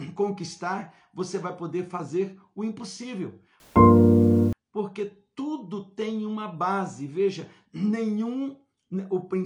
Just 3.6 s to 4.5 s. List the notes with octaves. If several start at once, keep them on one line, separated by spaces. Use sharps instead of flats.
G2 F3 A#3 C6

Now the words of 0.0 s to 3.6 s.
conquistar, você vai poder fazer o impossível,